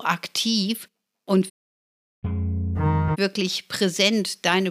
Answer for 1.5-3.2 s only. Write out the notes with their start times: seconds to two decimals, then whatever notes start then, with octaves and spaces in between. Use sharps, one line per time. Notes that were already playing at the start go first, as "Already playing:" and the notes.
2.24 F2 G#3
2.78 D#3